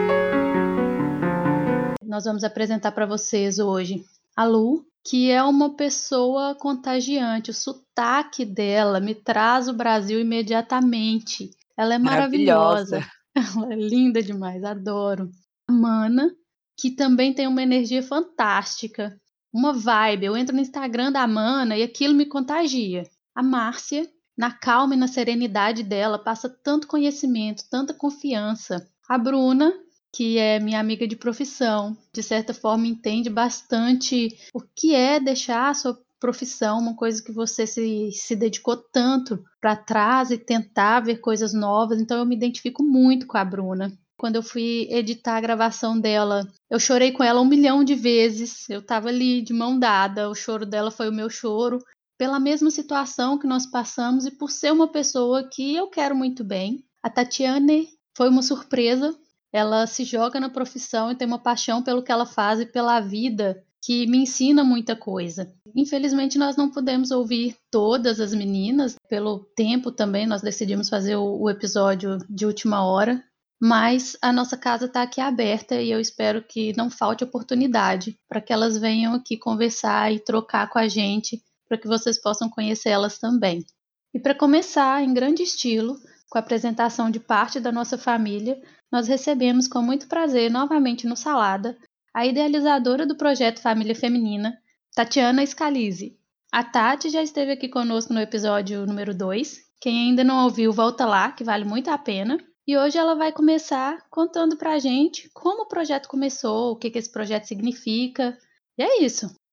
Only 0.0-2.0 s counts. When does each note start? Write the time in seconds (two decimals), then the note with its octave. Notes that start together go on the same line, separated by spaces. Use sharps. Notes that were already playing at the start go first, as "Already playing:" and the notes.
Already playing: F#3 G#4
0.09 C#5
0.32 C#4
0.54 F#3
0.77 B3
0.99 D3
1.22 F3
1.45 D3
1.67 B3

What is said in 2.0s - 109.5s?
Nós vamos apresentar para vocês hoje a Lu, que é uma pessoa contagiante. O sotaque dela me traz o Brasil imediatamente. Ela é maravilhosa. maravilhosa. Ela é linda demais, adoro. A Mana, que também tem uma energia fantástica, uma vibe. Eu entro no Instagram da Mana e aquilo me contagia. A Márcia, na calma e na serenidade dela, passa tanto conhecimento, tanta confiança. A Bruna, que é minha amiga de profissão, de certa forma entende bastante o que é deixar a sua profissão, uma coisa que você se, se dedicou tanto para trás e tentar ver coisas novas. Então eu me identifico muito com a Bruna. Quando eu fui editar a gravação dela, eu chorei com ela um milhão de vezes. Eu tava ali de mão dada, o choro dela foi o meu choro, pela mesma situação que nós passamos e por ser uma pessoa que eu quero muito bem. A Tatiane foi uma surpresa. Ela se joga na profissão e tem uma paixão pelo que ela faz e pela vida que me ensina muita coisa. Infelizmente, nós não pudemos ouvir todas as meninas, pelo tempo também, nós decidimos fazer o, o episódio de última hora mas a nossa casa está aqui aberta e eu espero que não falte oportunidade para que elas venham aqui conversar e trocar com a gente, para que vocês possam conhecê-las também. E para começar, em grande estilo, com a apresentação de parte da nossa família, nós recebemos com muito prazer novamente no Salada a idealizadora do projeto Família Feminina, Tatiana Scalise. A Tati já esteve aqui conosco no episódio número 2. Quem ainda não ouviu, volta lá, que vale muito a pena. E hoje ela vai começar contando pra gente como o projeto começou, o que, que esse projeto significa. E é isso.